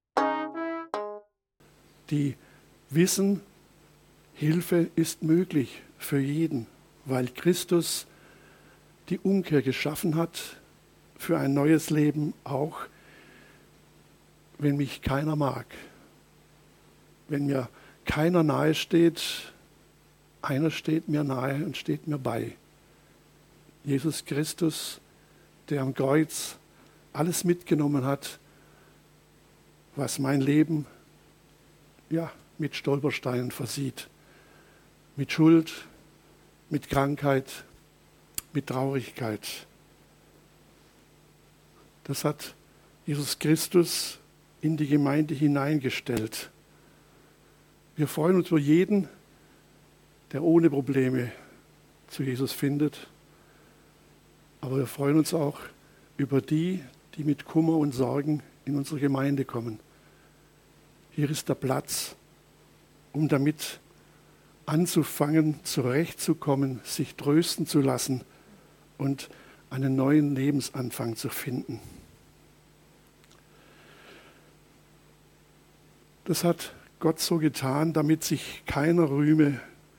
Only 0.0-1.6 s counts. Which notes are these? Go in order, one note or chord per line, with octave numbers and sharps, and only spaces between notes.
C#3 C#4 D#4
E4
G#3